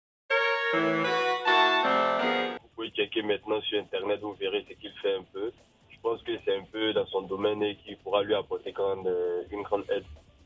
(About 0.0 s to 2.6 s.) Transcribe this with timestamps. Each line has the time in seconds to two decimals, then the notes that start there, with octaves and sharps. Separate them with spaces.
0.30 A#4 C#5
0.74 A2 E3
1.05 F#4 B4
1.46 A#3 E4 F#4 F#5 A5
1.83 C3 F3 G3 A3 C4
2.20 G2 B2 F3 B3 G#4 A#4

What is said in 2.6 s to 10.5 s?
Vous pouvez checker maintenant sur Internet, vous verrez ce qu'il fait un peu. Je pense que c'est un peu dans son domaine et qu'il pourra lui apporter euh, une grande aide